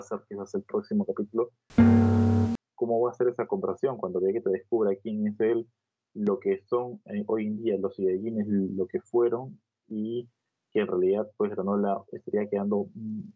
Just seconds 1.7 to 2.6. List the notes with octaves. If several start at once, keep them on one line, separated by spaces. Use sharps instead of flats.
G2 A#3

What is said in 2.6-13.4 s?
cómo va a ser esa comparación cuando Vegeta descubra quién es él, lo que son eh, hoy en día los Saiyajines, lo que fueron, y que en realidad pues Granola estaría quedando, mm,